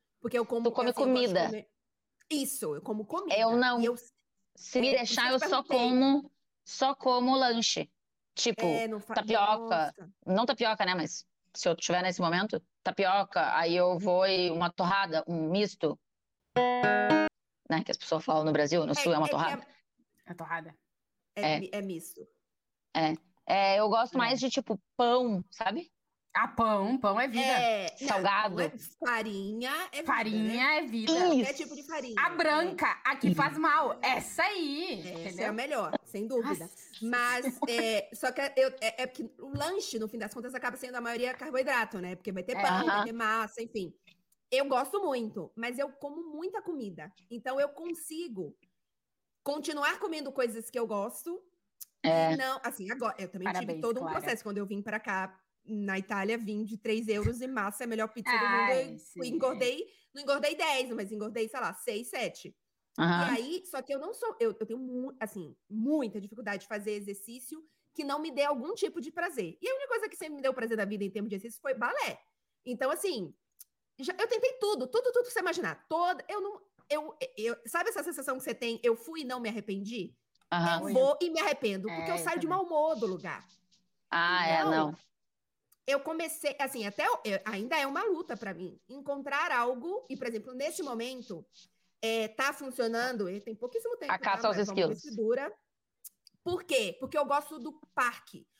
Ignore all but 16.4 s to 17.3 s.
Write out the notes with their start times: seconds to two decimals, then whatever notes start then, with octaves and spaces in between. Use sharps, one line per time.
16.56 B3
16.83 G#3
17.10 D#4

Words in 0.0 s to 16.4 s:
Porque eu como. Tu come assim, comida. Comer... Isso, eu como comida. Eu não. Eu... Se me é, deixar, eu só como, só como lanche. Tipo, é, tapioca. Nossa. Não tapioca, né? Mas se eu tiver nesse momento, tapioca, aí eu vou e uma torrada, um misto,